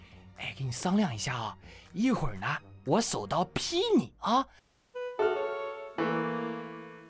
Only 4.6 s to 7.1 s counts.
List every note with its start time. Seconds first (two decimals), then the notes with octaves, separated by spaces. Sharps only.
4.95 B4
5.19 F#4 G#4 A4 E5 F6
5.36 C#5
5.98 E3 A3 A#3 E4 A#4 B4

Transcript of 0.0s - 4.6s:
哎，给你商量一下啊，一会儿呢，我手刀劈你啊，